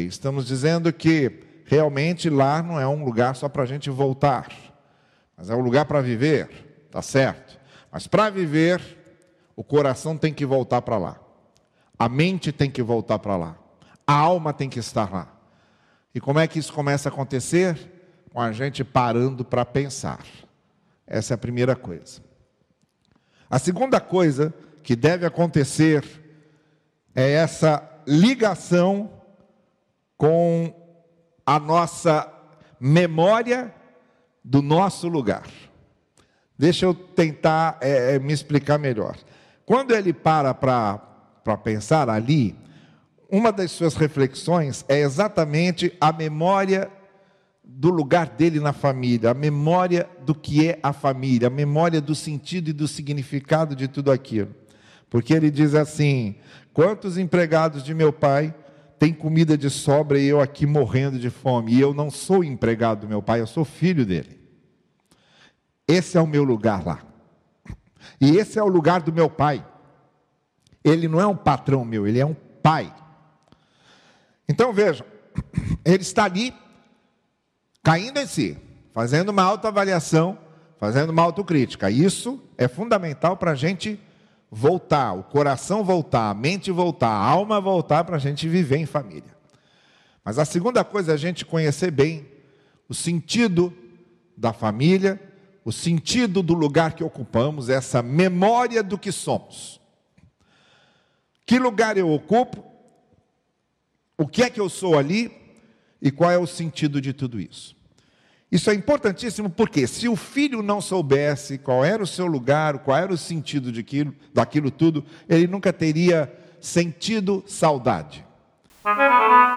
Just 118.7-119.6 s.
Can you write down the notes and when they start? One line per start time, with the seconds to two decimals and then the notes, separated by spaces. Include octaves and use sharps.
118.86 G#3
118.99 C#4
119.09 B3
119.19 A3
119.28 B3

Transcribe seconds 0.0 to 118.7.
Estamos dizendo que realmente lá não é um lugar só para a gente voltar, mas é um lugar para viver, tá certo? Mas para viver, o coração tem que voltar para lá, a mente tem que voltar para lá, a alma tem que estar lá. E como é que isso começa a acontecer? Com a gente parando para pensar. Essa é a primeira coisa. A segunda coisa que deve acontecer é essa ligação com a nossa memória do nosso lugar. Deixa eu tentar é, é me explicar melhor. Quando ele para para pensar ali, uma das suas reflexões é exatamente a memória do lugar dele na família, a memória do que é a família, a memória do sentido e do significado de tudo aquilo. Porque ele diz assim: quantos empregados de meu pai tem comida de sobra e eu aqui morrendo de fome. E eu não sou empregado do meu pai, eu sou filho dele. Esse é o meu lugar lá. E esse é o lugar do meu pai. Ele não é um patrão meu, ele é um pai. Então vejam, ele está ali, caindo em si, fazendo uma autoavaliação, fazendo uma autocrítica. Isso é fundamental para a gente voltar, o coração voltar, a mente voltar, a alma voltar para a gente viver em família. Mas a segunda coisa é a gente conhecer bem o sentido da família, o sentido do lugar que ocupamos, essa memória do que somos. Que lugar eu ocupo? O que é que eu sou ali? E qual é o sentido de tudo isso? Isso é importantíssimo porque se o filho não soubesse qual era o seu lugar, qual era o sentido daquilo, daquilo tudo, ele nunca teria sentido saudade.